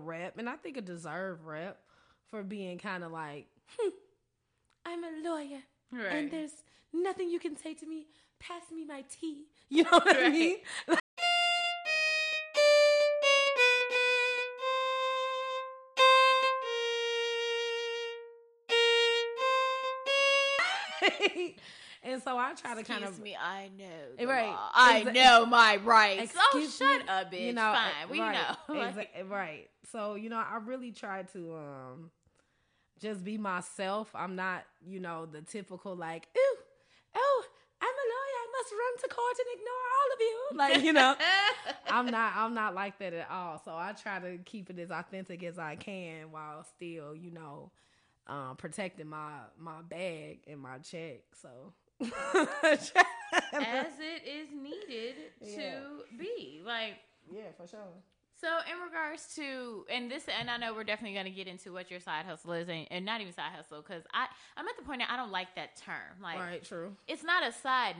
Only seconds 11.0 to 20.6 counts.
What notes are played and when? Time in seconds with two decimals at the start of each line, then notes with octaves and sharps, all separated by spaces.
11.19 F5
11.86 D#5
12.55 D5
13.23 C#5
13.57 B4
13.91 B4
14.60 C5
15.97 C5
16.65 A#4
18.69 A#4
19.38 C5
20.06 C#5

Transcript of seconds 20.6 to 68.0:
Like, and so I try to kind Excuse of me, I know. Right. law. I Exa- know my rights. Oh, shut me, up, bitch. You know, Fine, we right, know. Like, exa- right. So you know, I really try to um just be myself. I'm not, you know, the typical like, ooh, oh, I'm a lawyer. Must run to court and ignore all of you. Like, you know, I'm not. I'm not like that at all. So I try to keep it as authentic as I can while still, you know, um, protecting my my bag and my check. So. as it is needed to be. Like, yeah, for sure. So in regards to, and this, and I know we're definitely going to get into what your side hustle is, and, and not even side hustle, because I, I'm at the point that I don't like that term. Like, Right. True. it's not a side